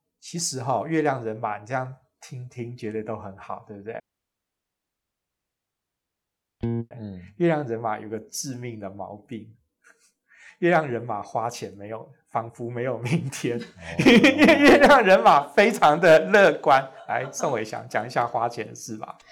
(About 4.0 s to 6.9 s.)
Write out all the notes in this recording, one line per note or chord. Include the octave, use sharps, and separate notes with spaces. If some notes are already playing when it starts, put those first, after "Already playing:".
A#2